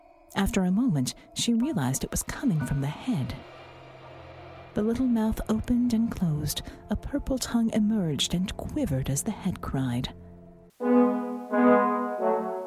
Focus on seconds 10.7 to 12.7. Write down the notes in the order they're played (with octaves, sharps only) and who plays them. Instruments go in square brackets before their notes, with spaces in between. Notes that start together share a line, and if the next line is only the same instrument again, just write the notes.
[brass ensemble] G#3 B3
G#3 B3
F#3 A3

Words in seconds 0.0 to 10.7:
After a moment, she realized it was coming from the head. The little mouth opened and closed, a purple tongue emerged and quivered as the head cried.